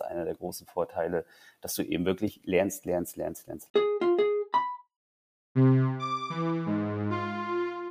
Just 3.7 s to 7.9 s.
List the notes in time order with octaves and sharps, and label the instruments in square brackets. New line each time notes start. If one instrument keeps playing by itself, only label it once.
[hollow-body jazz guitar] G#4
F4
G#4
B5
[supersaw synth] C3
D6
E3
G#2
F4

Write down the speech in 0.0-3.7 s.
einer der großen Vorteile, dass du eben wirklich lernst, lernst, lernst, lernst,